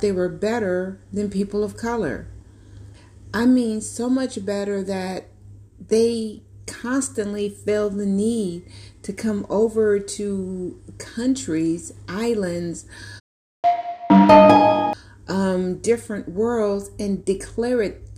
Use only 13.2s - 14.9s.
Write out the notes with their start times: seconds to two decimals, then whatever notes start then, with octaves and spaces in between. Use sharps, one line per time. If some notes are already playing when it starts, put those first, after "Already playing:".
13.64 F5
14.10 G3 D4
14.29 D#5 A5
14.49 G#5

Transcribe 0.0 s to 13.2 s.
they were better than people of color. I mean, so much better that they constantly feel the need to come over to countries, islands,